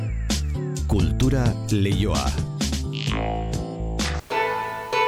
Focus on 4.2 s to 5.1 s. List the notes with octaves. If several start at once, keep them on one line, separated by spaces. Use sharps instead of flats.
A2 E3 A3 A4 B4
A4 B4